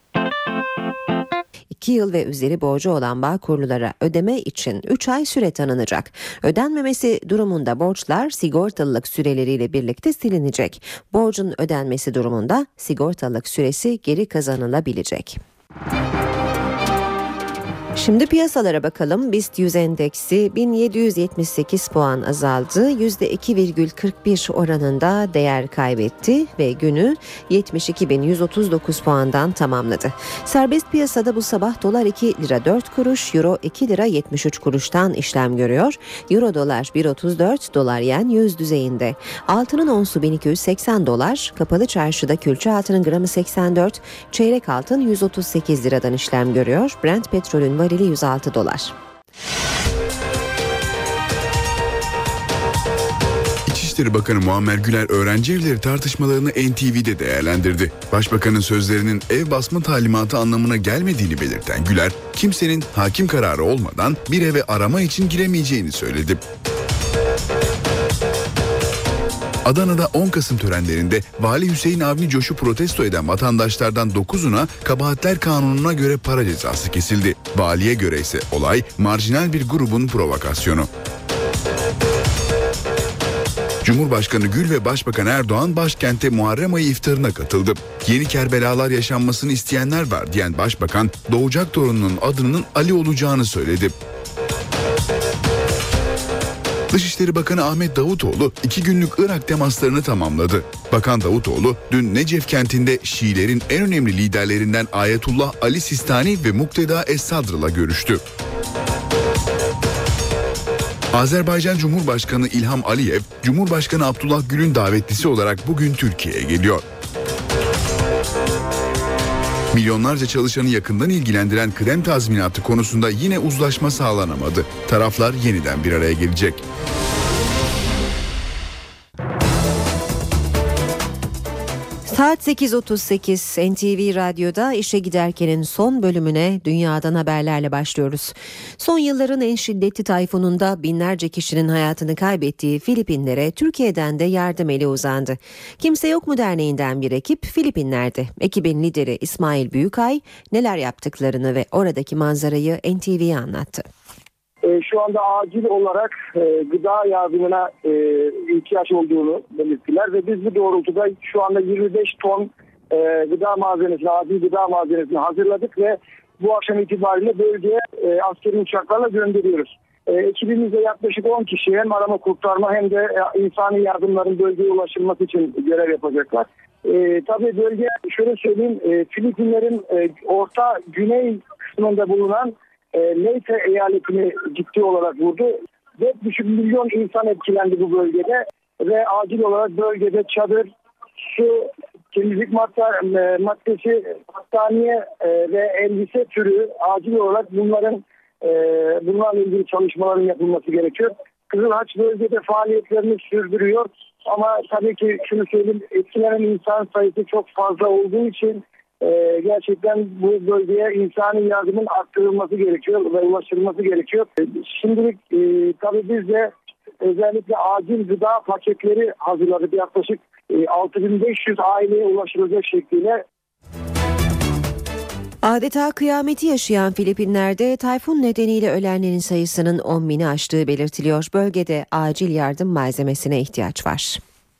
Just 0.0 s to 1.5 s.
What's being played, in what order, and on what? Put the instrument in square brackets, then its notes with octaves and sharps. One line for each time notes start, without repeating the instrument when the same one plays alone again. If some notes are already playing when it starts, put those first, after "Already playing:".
[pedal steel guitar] F3 A3 C4 C5
C5
D5
F3 A3 C4 C5
F3 A3 C4
F3 A3 C4
F4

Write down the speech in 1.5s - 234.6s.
2 yıl ve üzeri borcu olan bağ kurululara ödeme için 3 ay süre tanınacak. Ödenmemesi durumunda borçlar sigortalılık süreleriyle birlikte silinecek. Borcun ödenmesi durumunda sigortalılık süresi geri kazanılabilecek. Şimdi piyasalara bakalım. BIST 100 endeksi 1778 puan azaldı. %2,41 oranında değer kaybetti ve günü 72.139 puandan tamamladı. Serbest piyasada bu sabah dolar 2 lira 4 kuruş, euro 2 lira 73 kuruştan işlem görüyor. Euro dolar 1.34, dolar yen 100 düzeyinde. Altının onsu 1280 dolar, kapalı çarşıda külçe altının gramı 84, çeyrek altın 138 liradan işlem görüyor. Brent petrolün varili 106 dolar. İçişleri Bakanı Muammer Güler öğrenci evleri tartışmalarını NTV'de değerlendirdi. Başbakanın sözlerinin ev basma talimatı anlamına gelmediğini belirten Güler, kimsenin hakim kararı olmadan bir eve arama için giremeyeceğini söyledi. Adana'da 10 Kasım törenlerinde Vali Hüseyin Avni Coş'u protesto eden vatandaşlardan 9'una kabahatler kanununa göre para cezası kesildi. Valiye göre ise olay marjinal bir grubun provokasyonu. Cumhurbaşkanı Gül ve Başbakan Erdoğan başkente Muharrem ayı iftarına katıldı. Yeni Kerbelalar yaşanmasını isteyenler var diyen Başbakan doğacak torununun adının Ali olacağını söyledi. Dışişleri Bakanı Ahmet Davutoğlu iki günlük Irak temaslarını tamamladı. Bakan Davutoğlu dün Necef kentinde Şiilerin en önemli liderlerinden Ayetullah Ali Sistani ve Mukteda Es-Sadr'la görüştü. Azerbaycan Cumhurbaşkanı İlham Aliyev, Cumhurbaşkanı Abdullah Gül'ün davetlisi olarak bugün Türkiye'ye geliyor. Milyonlarca çalışanı yakından ilgilendiren kıdem tazminatı konusunda yine uzlaşma sağlanamadı. Taraflar yeniden bir araya gelecek. Saat 8.38 NTV Radyo'da işe giderkenin son bölümüne dünyadan haberlerle başlıyoruz. Son yılların en şiddetli tayfununda binlerce kişinin hayatını kaybettiği Filipinlere Türkiye'den de yardım eli uzandı. Kimse Yok mu derneğinden bir ekip Filipinler'de. Ekibin lideri İsmail Büyükay neler yaptıklarını ve oradaki manzarayı NTV'ye anlattı. E, şu anda acil olarak e, gıda yardımına e, ihtiyaç olduğunu belirttiler ve biz bu doğrultuda şu anda 25 ton e, gıda malzemesini, acil gıda malzemesini hazırladık ve bu akşam itibariyle bölgeye e, askeri uçaklarla gönderiyoruz. E, ekibimizde yaklaşık 10 kişi hem arama kurtarma hem de e, insani yardımların bölgeye ulaşılması için görev yapacaklar. E, tabii bölge şöyle söyleyeyim e, Filipinlerin e, orta güney kısmında bulunan e, Leyte eyaletini ciddi olarak vurdu. 4,5 milyon insan etkilendi bu bölgede ve acil olarak bölgede çadır, su, temizlik e, maddesi, battaniye e, ve elbise türü acil olarak bunların e, bunlarla ilgili çalışmaların yapılması gerekiyor. Kızılhaç bölgede faaliyetlerini sürdürüyor. Ama tabii ki şunu söyleyeyim etkilenen insan sayısı çok fazla olduğu için e, gerçekten bu bölgeye insani yardımın arttırılması gerekiyor ve ulaştırılması gerekiyor. E, Şimdilik e, tabii biz de özellikle acil gıda paketleri hazırladık. Yaklaşık e, 6500 aileye ulaşılacak şekliyle Adeta kıyameti yaşayan Filipinler'de tayfun nedeniyle ölenlerin sayısının 10 bini aştığı belirtiliyor. Bölgede acil yardım malzemesine ihtiyaç var.